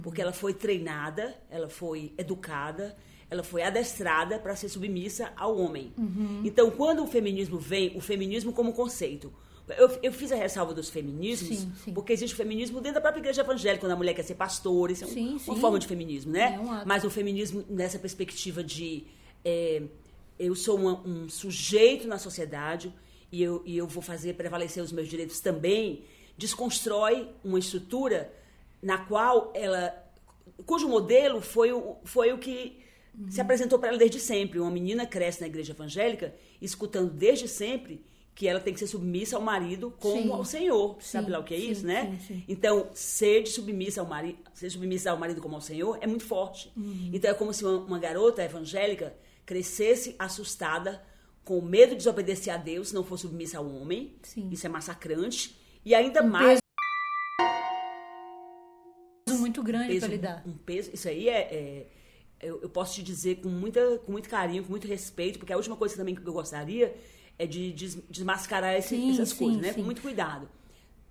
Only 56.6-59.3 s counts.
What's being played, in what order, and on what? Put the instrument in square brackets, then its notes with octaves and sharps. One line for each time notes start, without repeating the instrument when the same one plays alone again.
[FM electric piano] D6 B6
[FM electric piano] F4 [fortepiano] F#5 A#5 C6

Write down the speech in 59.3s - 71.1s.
Um peso muito grande peso, para lidar. Um peso. Isso aí é, é eu, eu, posso te dizer com, muita, com muito carinho, com muito respeito, porque a última coisa também que eu gostaria é de des, desmascarar esse, essas coisas, né? Com muito cuidado.